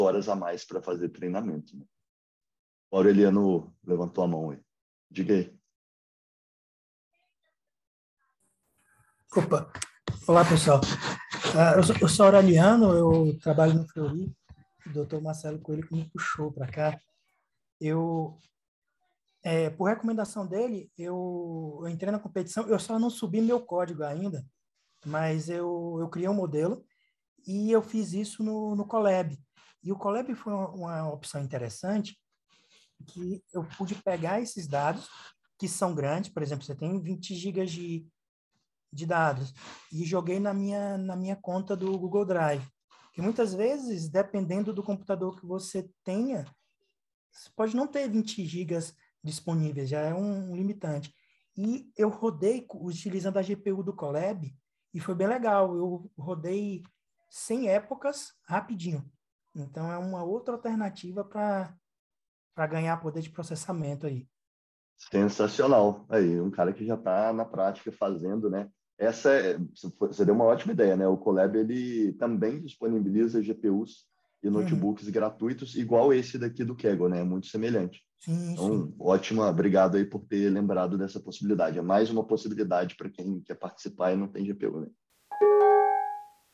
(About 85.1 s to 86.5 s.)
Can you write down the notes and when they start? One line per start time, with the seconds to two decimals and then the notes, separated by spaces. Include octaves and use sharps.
85.31 G#5
85.41 G#4
85.51 C#5
85.61 G5
85.70 G#5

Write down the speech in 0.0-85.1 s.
horas a mais para fazer treinamento. Né? O Aureliano levantou a mão aí. Diga aí. Opa! Olá, pessoal. Uh, eu, sou, eu sou Aureliano, eu trabalho no Fleury. O doutor Marcelo Coelho que me puxou para cá. Eu, é, por recomendação dele, eu, eu, entrei na competição, eu só não subi meu código ainda, mas eu, eu criei um modelo e eu fiz isso no, no Colab. E o Colab foi uma, uma opção interessante, que eu pude pegar esses dados, que são grandes, por exemplo, você tem 20 gigas de, de dados, e joguei na minha, na minha conta do Google Drive. Que muitas vezes, dependendo do computador que você tenha, você pode não ter 20 gigas disponíveis, já é um limitante. E eu rodei utilizando a GPU do Colab e foi bem legal. Eu rodei sem épocas rapidinho. Então é uma outra alternativa para ganhar poder de processamento aí. Sensacional. Aí, um cara que já está na prática fazendo, né? Essa é, você deu uma ótima ideia, né? O Colab ele também disponibiliza GPUs e notebooks uhum. gratuitos, igual esse daqui do Kaggle, né? É muito semelhante. Sim, então, sim. ótima, obrigado aí por ter lembrado dessa possibilidade. É mais uma possibilidade para quem quer participar e não tem GPU, né?